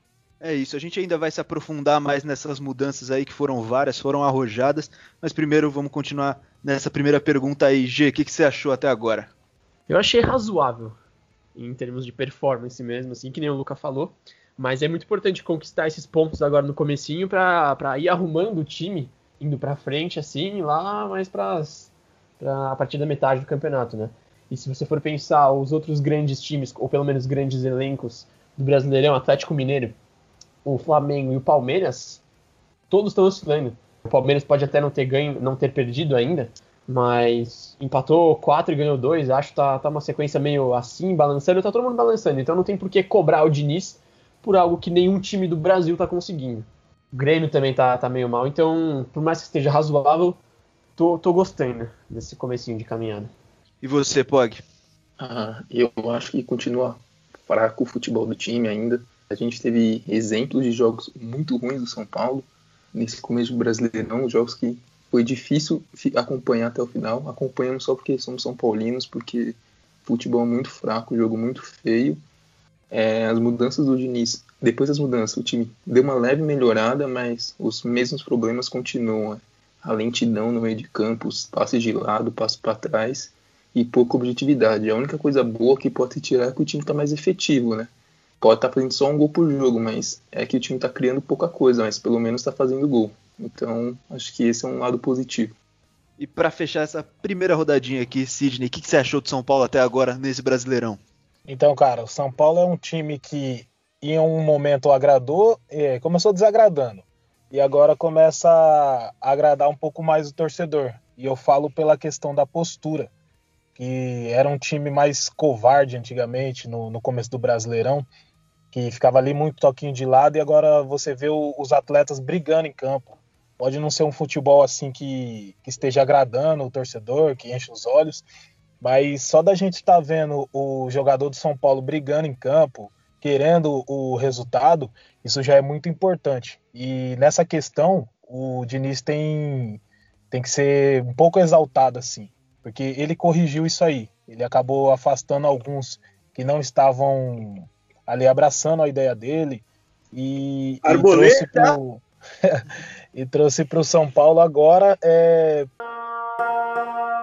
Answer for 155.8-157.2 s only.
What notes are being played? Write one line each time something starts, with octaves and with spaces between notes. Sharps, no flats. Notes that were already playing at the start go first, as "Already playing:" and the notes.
Already playing: A#3
A#3
A#3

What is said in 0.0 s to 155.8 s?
É isso, a gente ainda vai se aprofundar mais nessas mudanças aí que foram várias, foram arrojadas, mas primeiro vamos continuar nessa primeira pergunta aí, G, o que, que você achou até agora? Eu achei razoável, em termos de performance mesmo, assim, que nem o Luca falou. Mas é muito importante conquistar esses pontos agora no comecinho para ir arrumando o time, indo para frente assim, lá mais para a partir da metade do campeonato, né? E se você for pensar os outros grandes times, ou pelo menos grandes elencos do Brasileirão, Atlético Mineiro, o Flamengo e o Palmeiras, todos estão oscilando. O Palmeiras pode até não ter ganho, não ter perdido ainda, mas empatou 4 e ganhou 2. Acho que tá, tá uma sequência meio assim, balançando. Tá todo mundo balançando, então não tem por que cobrar o Diniz por algo que nenhum time do Brasil tá conseguindo. O Grêmio também tá, tá meio mal, então, por mais que esteja razoável, tô, tô gostando desse comecinho de caminhada. E você, Pog? Ah, eu acho que continua fraco o futebol do time ainda. A gente teve exemplos de jogos muito ruins do São Paulo nesse começo do Brasileirão, jogos que foi difícil acompanhar até o final. Acompanhamos só porque somos São Paulinos, porque futebol é muito fraco, jogo muito feio. É, as mudanças do Diniz, depois das mudanças, o time deu uma leve melhorada, mas os mesmos problemas continuam. A lentidão no meio de campo, os passes de lado, passos para trás e pouca objetividade. A única coisa boa que pode tirar é que o time está mais efetivo, né? Pode estar tá fazendo só um gol por jogo, mas é que o time está criando pouca coisa, mas pelo menos está fazendo gol. Então, acho que esse é um lado positivo. E para fechar essa primeira rodadinha aqui, Sidney, o que, que, você achou do São Paulo até agora nesse Brasileirão? Então, cara, o São Paulo é um time que em um momento agradou, é, começou desagradando. E agora começa a agradar um pouco mais o torcedor. E eu falo pela questão da postura, que era um time mais covarde antigamente, no, no começo do Brasileirão, que ficava ali muito toquinho de lado, e agora você vê o, os atletas brigando em campo Pode não ser um futebol assim que, que esteja agradando o torcedor, que enche os olhos, mas só da gente estar tá vendo o jogador do São Paulo brigando em campo, querendo o resultado, isso já é muito importante. E nessa questão, o Diniz tem, tem que ser um pouco exaltado assim, porque ele corrigiu isso aí. Ele acabou afastando alguns que não estavam ali abraçando a ideia dele e, e trouxe pro, e trouxe para o São Paulo agora é,